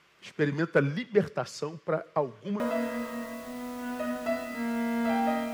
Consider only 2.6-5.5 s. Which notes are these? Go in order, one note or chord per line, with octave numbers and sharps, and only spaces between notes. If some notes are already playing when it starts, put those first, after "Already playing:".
Already playing: A#3 B4 C#5 D#5
E5
B3
D#5
E5
A#3
E5
G5
D#5